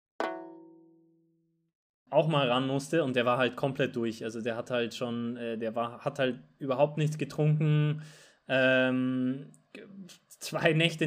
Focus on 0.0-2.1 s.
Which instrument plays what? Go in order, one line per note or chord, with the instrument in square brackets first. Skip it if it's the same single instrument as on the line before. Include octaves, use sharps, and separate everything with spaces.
[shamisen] E3 F#3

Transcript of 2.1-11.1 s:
auch mal ran musste und der war halt komplett durch. Also der hat halt schon, äh, der war, hat halt überhaupt nichts getrunken, ähm, zwei Nächte